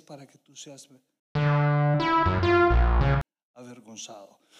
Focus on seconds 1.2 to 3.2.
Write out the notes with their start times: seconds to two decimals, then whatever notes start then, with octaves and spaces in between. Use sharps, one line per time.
1.35 D3
2.00 E4
2.26 F#2
2.43 F4
2.71 A#1
3.01 C#3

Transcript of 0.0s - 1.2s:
para que tú seas